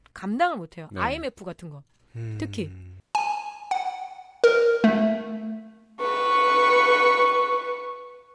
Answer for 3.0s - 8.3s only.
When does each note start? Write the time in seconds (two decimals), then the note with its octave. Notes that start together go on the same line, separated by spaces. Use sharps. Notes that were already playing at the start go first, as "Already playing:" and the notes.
3.15 G#5
3.71 F#5
4.44 A#4
4.84 A3
6.01 B4 C#6